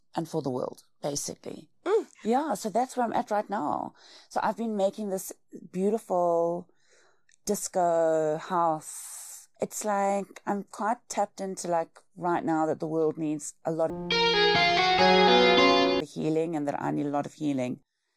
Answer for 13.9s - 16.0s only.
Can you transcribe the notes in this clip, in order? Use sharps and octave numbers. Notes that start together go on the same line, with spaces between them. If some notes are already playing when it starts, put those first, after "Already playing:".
Already playing: F3
A#4
G#4
F4
F#4
F#3 G#4
B3 F4
C#4 F4